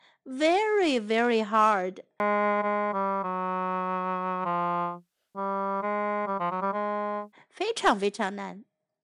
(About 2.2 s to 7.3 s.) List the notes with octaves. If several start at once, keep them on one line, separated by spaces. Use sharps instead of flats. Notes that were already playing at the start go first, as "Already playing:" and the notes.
Already playing: G#3
G#3
G3
F#3
F3
G3
G#3
G3
F3
F#3
G3
G#3